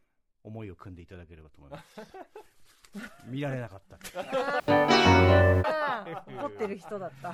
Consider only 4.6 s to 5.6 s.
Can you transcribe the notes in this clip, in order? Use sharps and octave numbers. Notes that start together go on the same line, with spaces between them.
D3 B3 D5 G5
A#3 E4 F#4 G4
F#2 C#4 A#4
C4 D5 E5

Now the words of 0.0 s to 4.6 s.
思いを組んでいただければと思います。見られなかった。